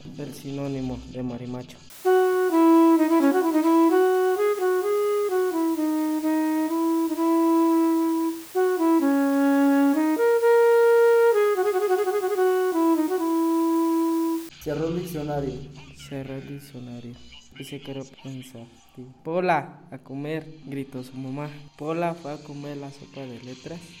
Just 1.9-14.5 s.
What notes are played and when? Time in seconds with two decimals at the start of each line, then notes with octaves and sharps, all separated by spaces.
2.05 F#4
2.51 E4
2.98 D#4
3.09 E4
3.21 C#4
3.33 F#4
3.43 E4
3.52 D#4
3.63 E4
3.91 F#4
4.37 G#4
4.56 G#4
4.60 F#4
4.83 G#4
5.30 F#4
5.52 E4
5.76 D#4
6.22 D#4
6.69 E4
7.09 D#4
7.16 E4
8.55 F#4
8.78 E4
9.01 C#4
9.95 D#4
10.18 A#4
10.41 A#4
11.33 G#4
11.56 F#4
11.64 G#4
11.73 F#4
11.80 G#4
11.89 F#4
11.97 G#4
12.05 F#4
12.12 G#4
12.21 F#4
12.30 G#4
12.36 F#4
12.73 E4
12.96 D#4
13.09 F#4
13.19 E4